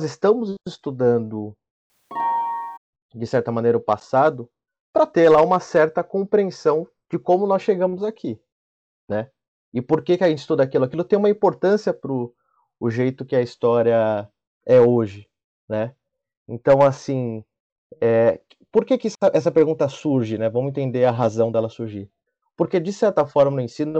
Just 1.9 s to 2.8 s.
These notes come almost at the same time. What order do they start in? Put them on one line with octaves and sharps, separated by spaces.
C#6 A#5 G5